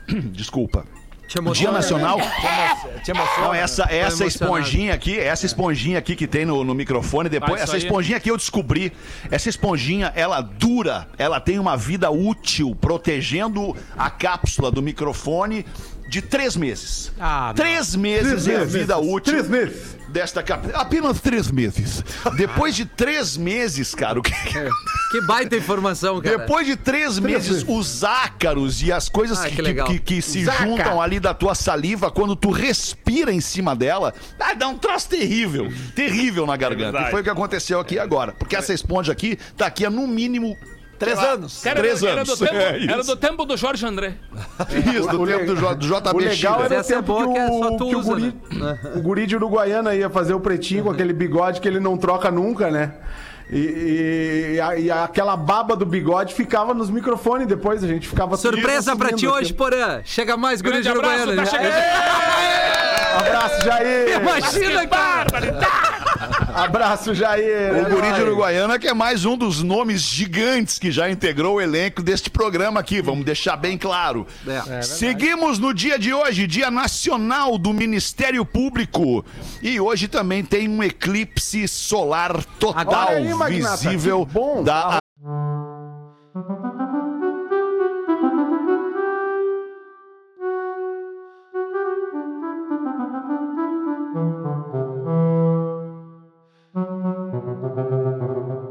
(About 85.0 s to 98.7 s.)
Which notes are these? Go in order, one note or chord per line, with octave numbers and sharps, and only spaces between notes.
D3
F#3
G3
B3
C4
D4
F#4
G4
F#4
E4
C4
D4
E4
F#4
G4
F#4
F#4
G4
F#4
D4
E4
D4
C4
B3
C4
D4
E4
D4
E3
D3
C3
E3
F#3
F#3
B2
B2
C3
C3
C3
C3
B2
C3
B2
C3